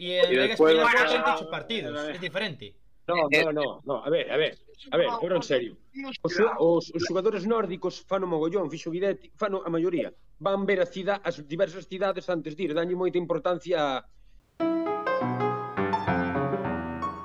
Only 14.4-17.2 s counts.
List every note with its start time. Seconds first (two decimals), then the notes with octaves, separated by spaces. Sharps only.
14.60 E4
14.86 G#4
15.07 C5
15.21 B2
15.40 G#4
15.77 G2
15.93 A5
16.07 F2
16.35 C#3
16.52 G3
16.64 E2
17.02 C#6